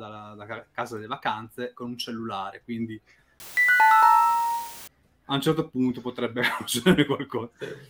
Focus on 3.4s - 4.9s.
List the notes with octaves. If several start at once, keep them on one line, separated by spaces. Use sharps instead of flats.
B6
F#6
A5
E6
A#5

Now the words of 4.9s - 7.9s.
a un certo punto potrebbe succedere qualcosa.